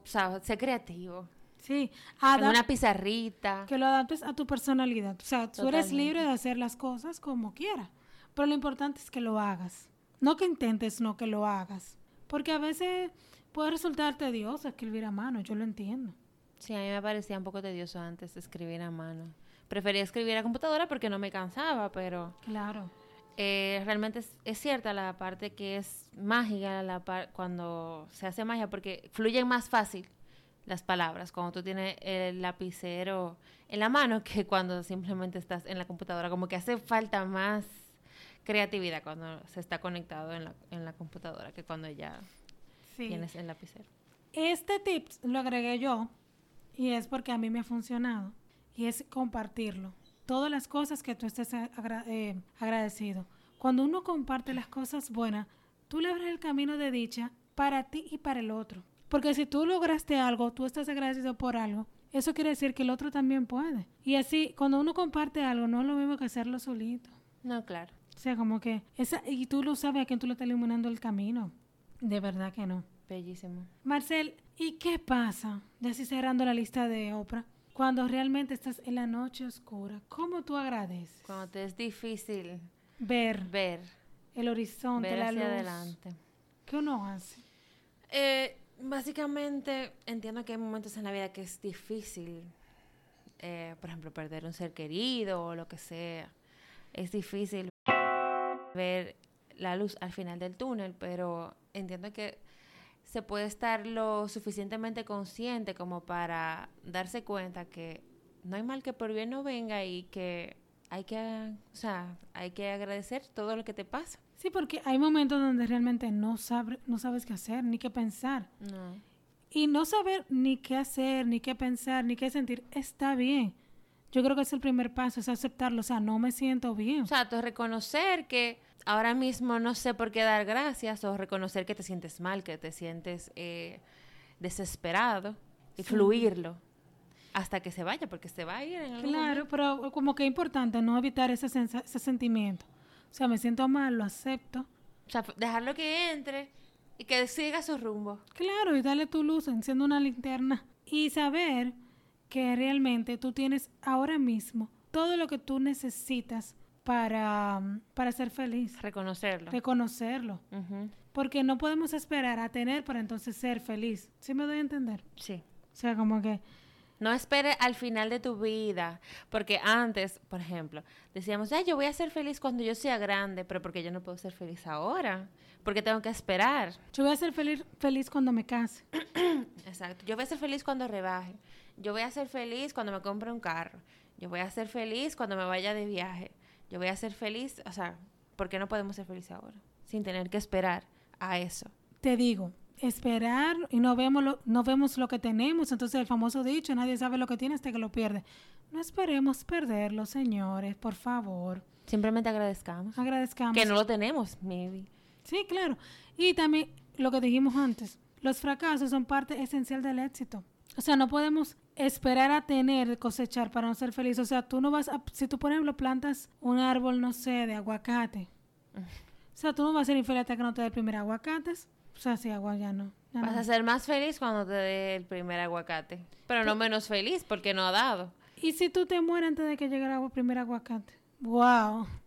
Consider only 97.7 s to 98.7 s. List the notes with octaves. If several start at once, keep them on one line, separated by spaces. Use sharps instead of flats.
C4 F#4 E5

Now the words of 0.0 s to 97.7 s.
o sea, sé creativo. Sí, En adap- una pizarrita. que lo adaptes a tu personalidad. O sea, tú eres libre de hacer las cosas como quieras. Pero lo importante es que lo hagas. No que intentes, no que lo hagas. Porque a veces puede resultar tedioso escribir a mano, yo lo entiendo. Sí, a mí me parecía un poco tedioso antes escribir a mano. Prefería escribir a computadora porque no me cansaba, pero Claro. eh, realmente es, es cierta la parte que es mágica la par- cuando se hace magia porque fluyen más fácil las palabras cuando tú tienes el lapicero en la mano que cuando simplemente estás en la computadora. Como que hace falta más creatividad cuando se está conectado en la, en la computadora que cuando ya Sí. tienes el lapicero. Este tip lo agregué yo y es porque a mí me ha funcionado y es compartirlo. Todas las cosas que tú estés agra- eh, agradecido. Cuando uno comparte las cosas buenas, tú le abres el camino de dicha para ti y para el otro. Porque si tú lograste algo, tú estás agradecido por algo, eso quiere decir que el otro también puede. Y así, cuando uno comparte algo, no es lo mismo que hacerlo solito. No, claro. O sea, como que esa y tú lo sabes a quién tú le estás iluminando el camino. De verdad que no. Bellísimo. Marcel, ¿y qué pasa? Ya así cerrando la lista de Oprah. Cuando realmente estás en la noche oscura, ¿cómo tú agradeces? Cuando te es difícil Ver ver, el horizonte, ver la hacia luz. adelante. ¿Qué uno hace? Eh, básicamente, entiendo que hay momentos en la vida que es difícil, eh, por ejemplo, perder un ser querido o lo que sea. Es difícil